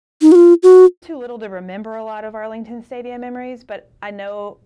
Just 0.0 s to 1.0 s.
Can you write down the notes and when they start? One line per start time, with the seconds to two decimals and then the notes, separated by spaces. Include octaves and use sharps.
0.22 D#4
0.32 F#4
0.35 F4
0.63 F#4